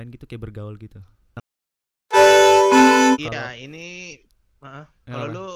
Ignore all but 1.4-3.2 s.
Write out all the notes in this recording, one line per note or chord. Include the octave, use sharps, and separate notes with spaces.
G4 A4 B4 D5
C4 A4 B4